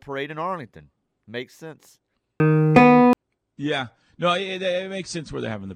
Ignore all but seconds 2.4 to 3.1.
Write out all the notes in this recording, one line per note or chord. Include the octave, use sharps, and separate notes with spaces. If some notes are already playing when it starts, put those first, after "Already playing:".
Already playing: D#3
B3